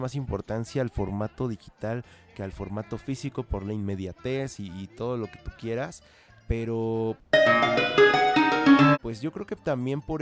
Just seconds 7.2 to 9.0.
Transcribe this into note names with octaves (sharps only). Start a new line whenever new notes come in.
D#5
A#2
F5
B4
G#4
F#5
D#4
A#4
C#4
D3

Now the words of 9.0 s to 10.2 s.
pues yo creo que también por